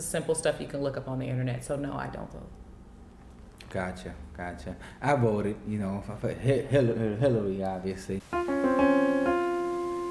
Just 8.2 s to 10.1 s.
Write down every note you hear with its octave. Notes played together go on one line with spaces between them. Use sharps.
F4
C#4
C4
C#4
F4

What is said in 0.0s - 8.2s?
is simple stuff you can look up on the internet. So, no, I don't vote. Gotcha, gotcha. I voted, you know, for for Hillary, Hillary obviously.